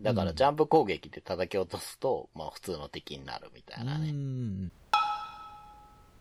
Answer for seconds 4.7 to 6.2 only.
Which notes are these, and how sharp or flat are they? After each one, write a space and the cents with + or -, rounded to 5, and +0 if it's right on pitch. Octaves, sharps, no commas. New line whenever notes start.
G#5 +10 E6 -25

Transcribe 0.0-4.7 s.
だからジャンプ攻撃で叩き落とすと、まあ普通の敵になるみたう。いなね、ん。